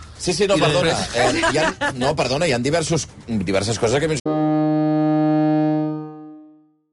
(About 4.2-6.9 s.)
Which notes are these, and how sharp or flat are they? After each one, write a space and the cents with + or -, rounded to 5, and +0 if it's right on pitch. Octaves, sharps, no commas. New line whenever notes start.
D#3 -25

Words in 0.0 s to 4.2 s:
Sí, sí, no, I perdona. després- Eh, hi ha, no, perdona, hi ha diversos, diverses coses que a mi em